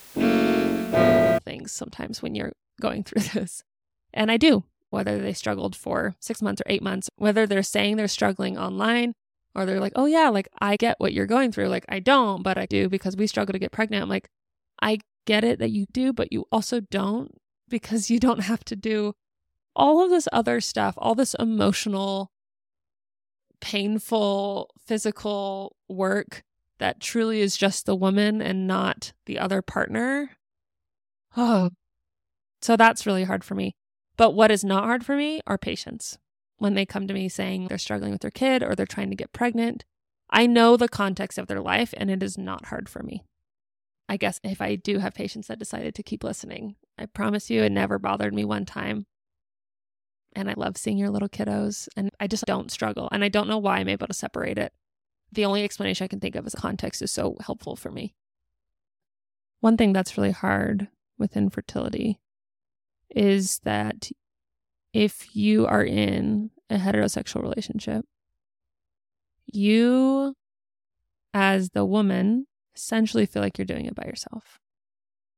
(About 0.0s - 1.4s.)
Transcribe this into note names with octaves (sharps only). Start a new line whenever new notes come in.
F#1 F#3 A3 A#3
E1 A2 F3 B3 E5